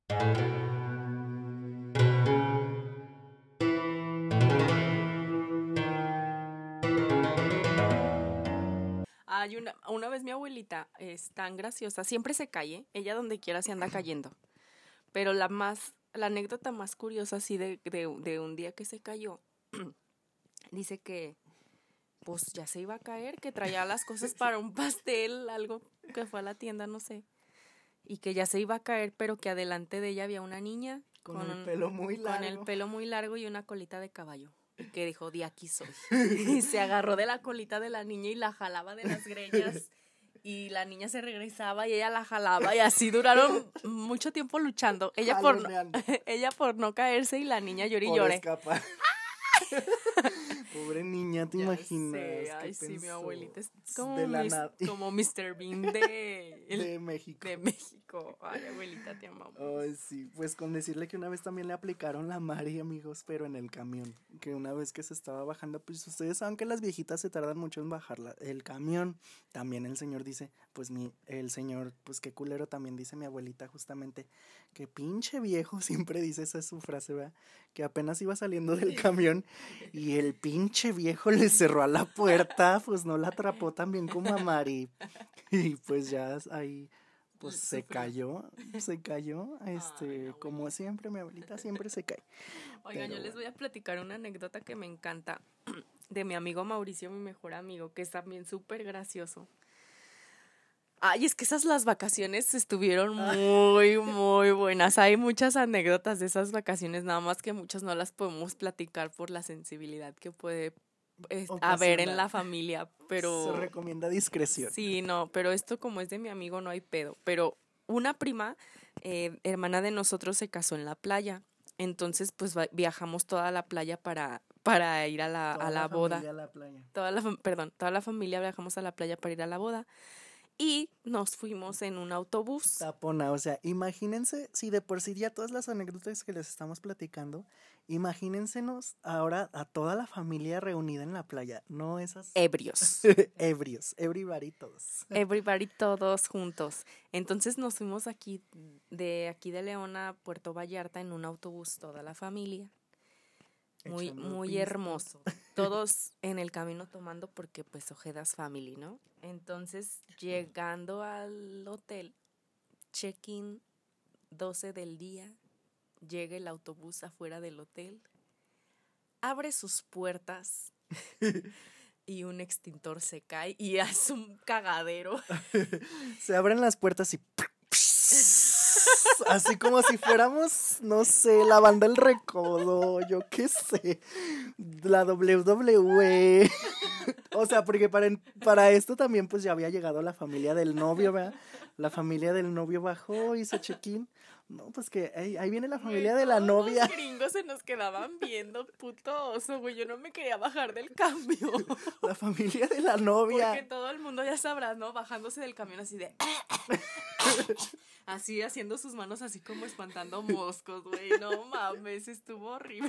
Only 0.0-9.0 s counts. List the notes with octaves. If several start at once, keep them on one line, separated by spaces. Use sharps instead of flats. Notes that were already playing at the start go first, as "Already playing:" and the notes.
G#2
A2
A2
B2
C#3
B2
C#3
E3
A2
B2
C#3
D#3
E3
D#3
E3
D#3
C#3
D#3
E3
F#3
E3
G#2
E2
F#2